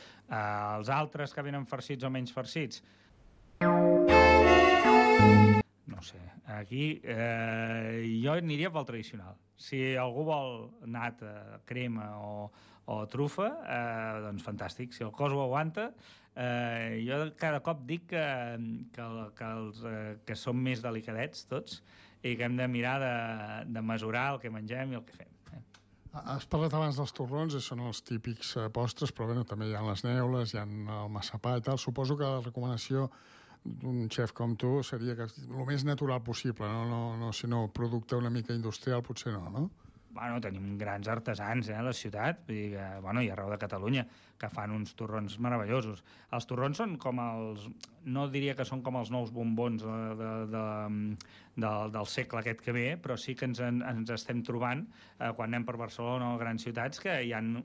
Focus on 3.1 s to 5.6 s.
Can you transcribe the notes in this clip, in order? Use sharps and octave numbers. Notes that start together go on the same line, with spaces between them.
F3 D4 F4 D#5
D#2 A4 C5
F#4 F5
B3 A4
G#2 A3